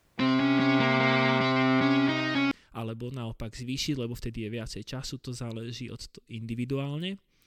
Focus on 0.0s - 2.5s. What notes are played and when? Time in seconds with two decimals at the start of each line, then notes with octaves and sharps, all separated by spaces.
0.19 C3 C4
0.40 C#4
0.60 C#4
0.80 A#3
1.00 A#3
1.41 C4
1.81 C#4
2.09 D#4
2.35 C#4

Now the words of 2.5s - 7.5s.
alebo naopak zvýšiť, lebo vtedy je viacej času, to záleží od to individuálne,